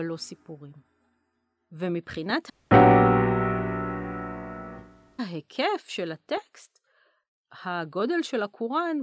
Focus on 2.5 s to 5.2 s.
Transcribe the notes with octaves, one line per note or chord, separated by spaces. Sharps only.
A#1 F#3 B3 G4 F#5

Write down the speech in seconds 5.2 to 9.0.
ההיקף של הטקסט, הגודל של הקוראן